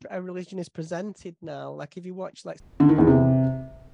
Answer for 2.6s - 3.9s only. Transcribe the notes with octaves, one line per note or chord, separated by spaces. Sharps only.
D3
D#3
E2
C3